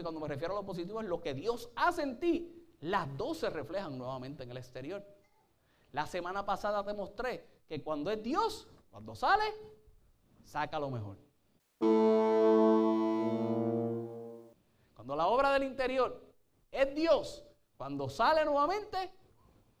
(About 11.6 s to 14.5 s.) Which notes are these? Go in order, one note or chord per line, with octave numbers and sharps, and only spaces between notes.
A2 A3
A#2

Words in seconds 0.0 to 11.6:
y cuando me refiero a lo positivo es lo que Dios hace en ti, las dos se reflejan nuevamente en el exterior. La semana pasada te mostré que cuando es Dios, cuando sale, saca lo mejor.